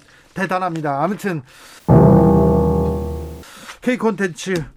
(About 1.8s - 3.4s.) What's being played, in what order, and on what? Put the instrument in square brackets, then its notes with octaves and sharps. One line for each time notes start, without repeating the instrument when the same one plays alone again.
[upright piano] D#1 C3 E3